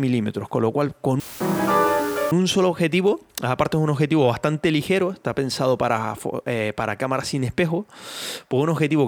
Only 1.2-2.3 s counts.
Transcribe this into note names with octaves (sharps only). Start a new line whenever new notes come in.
B2 E3 F#3 G3
D#4 E4 B4 G#5
G#4 B4 D5 A5 D6 F6
G#4 D5 A5
D4
C#5 D5 D6 F6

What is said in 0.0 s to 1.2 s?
milímetros, con lo cual con